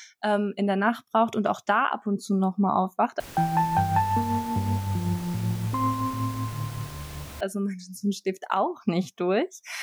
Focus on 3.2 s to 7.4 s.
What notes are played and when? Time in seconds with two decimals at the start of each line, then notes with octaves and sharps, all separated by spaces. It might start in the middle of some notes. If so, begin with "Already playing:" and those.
3.37 E3 G5
3.57 A5
3.77 G2 G5
3.96 A5
4.17 A#3
4.56 G2
4.95 F3
5.34 A2
5.73 C4 C6
6.13 A2
6.52 D3
6.92 D2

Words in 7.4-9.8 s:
Also mein Sohn schläft auch nicht durch.